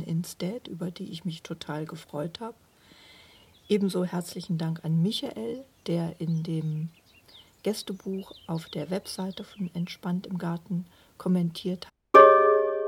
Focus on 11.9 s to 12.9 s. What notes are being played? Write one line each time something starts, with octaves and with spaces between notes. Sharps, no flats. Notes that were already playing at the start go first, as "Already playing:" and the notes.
G4 G#4 C#5 D#5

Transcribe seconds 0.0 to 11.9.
Instead, über die ich mich total gefreut habe. Ebenso herzlichen Dank an Michael, der in dem Gästebuch auf der Webseite von Entspannt im Garten kommentiert